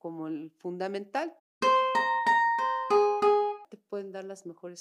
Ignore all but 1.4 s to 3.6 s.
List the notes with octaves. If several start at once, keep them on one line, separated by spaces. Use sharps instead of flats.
C5
A#5
A#5
C5
G#4
G#4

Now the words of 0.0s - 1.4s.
como, el fundamental,